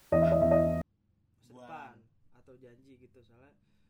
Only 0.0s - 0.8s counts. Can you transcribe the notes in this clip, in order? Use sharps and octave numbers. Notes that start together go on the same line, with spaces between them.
E2 D#5
E5
D#5
E2 E5
D#5